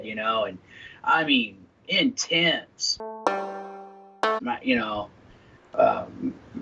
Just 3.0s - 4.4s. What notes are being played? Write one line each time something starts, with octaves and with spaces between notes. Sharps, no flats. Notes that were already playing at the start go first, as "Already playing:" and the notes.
Already playing: A3
G3
A3